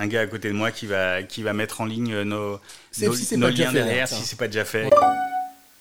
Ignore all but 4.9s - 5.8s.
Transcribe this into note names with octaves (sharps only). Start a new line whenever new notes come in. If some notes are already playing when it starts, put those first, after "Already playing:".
D5
D6
F#5